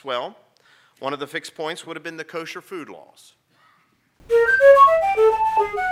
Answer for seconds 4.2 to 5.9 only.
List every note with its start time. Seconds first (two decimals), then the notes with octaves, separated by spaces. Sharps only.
4.30 A#4
4.47 G6
4.60 C#5
4.76 C#6
4.87 E5
5.02 G5
5.16 A4
5.32 A5
5.44 A5
5.59 G#4
5.76 F#5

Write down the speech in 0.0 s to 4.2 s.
Well, one of the fixed points would have been the kosher food laws.